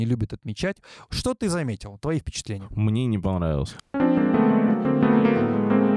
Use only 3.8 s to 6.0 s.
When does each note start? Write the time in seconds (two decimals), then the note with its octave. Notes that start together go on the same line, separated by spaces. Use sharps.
3.94 C#4
4.00 F3 C4 D4
4.17 G#3 A#3 C4
4.34 D3 A3 B3
4.51 G#3 A3
4.68 F#3 A#3
4.85 D3 A#3 C4
5.02 F#3 A3 B3
5.13 A#3
5.20 F#3
5.25 A#3
5.36 A2 A3 B3
5.53 G#3
5.70 G#3 A#3 C4